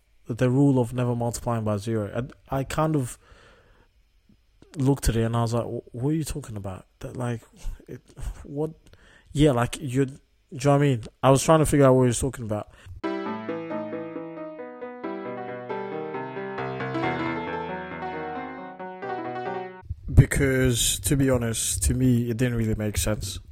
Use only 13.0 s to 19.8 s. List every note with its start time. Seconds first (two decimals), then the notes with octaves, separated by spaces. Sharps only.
13.04 G3 E4
13.26 A2
13.49 E3
13.70 A2 D#4
13.92 E3
14.15 E3
14.37 D#4
14.59 B3
14.81 B3
15.04 G3 E4
15.25 B2
15.37 F#4
15.48 B2
15.69 G3 A4
15.92 D#3
16.14 C3
16.36 G3
16.58 C2
16.80 C2
16.94 E4
17.02 E2 F#4
17.19 E4
17.25 E2
17.36 A4
17.47 E2
17.53 A4
17.69 F#3
17.91 E2
18.02 F#4
18.13 D#3
18.35 C4
18.58 F#3
18.79 F#3
19.02 B2 G4
19.09 F#4
19.18 E4
19.24 B2 F#4
19.35 F#4
19.45 F#3 G4
19.54 F#4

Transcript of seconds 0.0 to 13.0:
the rule of never multiplying by zero. And I kind of looked at it and I was like, "What are you talking about? That like, it, what? Yeah, like you. Do you know what I mean? I was trying to figure out what he was talking about